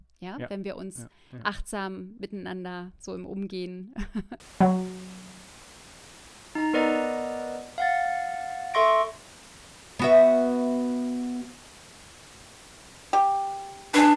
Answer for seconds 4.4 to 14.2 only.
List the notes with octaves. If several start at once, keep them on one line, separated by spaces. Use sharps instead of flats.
F#3
D#4 A#5
B3 A#4 B4 D5 D#5 A#5
F5 F#5 A6
A4 E5 C6 C#6 A#6 D7
B3 F#4 E5
G4
D4 G#4 B4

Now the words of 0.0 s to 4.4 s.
Ja, Ja. wenn wir uns Ja, ja. achtsam miteinander so im Umgehen